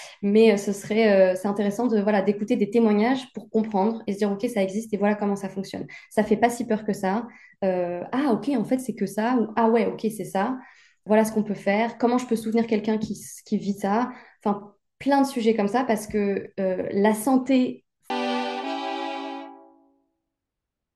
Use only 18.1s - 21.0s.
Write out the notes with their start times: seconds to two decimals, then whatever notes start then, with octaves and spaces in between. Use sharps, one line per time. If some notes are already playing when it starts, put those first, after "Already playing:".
Already playing: B3 D4 G4
18.63 C#4 E4 G4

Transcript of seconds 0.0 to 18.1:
Mais euh, ce serait, euh, c'est intéressant de voilà d'écouter des témoignages pour comprendre et se dire ok, ça existe et voilà comment ça fonctionne. Ça fait pas si peur que ça. Euh, ah ok, en fait c'est que ça ou ah ouais ok c'est ça. Voilà ce qu'on peut faire. Comment je peux soutenir quelqu'un qui, qui vit ça? Enfin plein de sujets comme ça parce que la santé